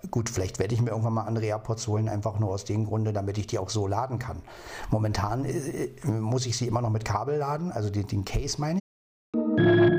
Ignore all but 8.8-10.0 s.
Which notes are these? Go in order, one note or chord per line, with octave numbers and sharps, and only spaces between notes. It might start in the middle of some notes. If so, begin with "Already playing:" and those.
A3 A#3 D#4
A2 D3 F3 E4 F4 G#6